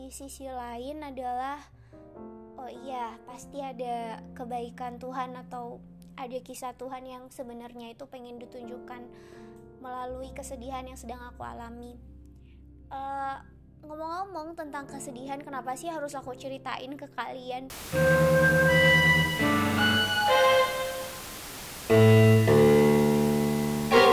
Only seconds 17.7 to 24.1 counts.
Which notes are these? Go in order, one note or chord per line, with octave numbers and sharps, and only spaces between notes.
E2 D#3 C5
B5
G2 A3 D4
G#5 F#6
C5 D5 E5 F5
A2
D2
B3 G4 A#4 C5 C#5 G5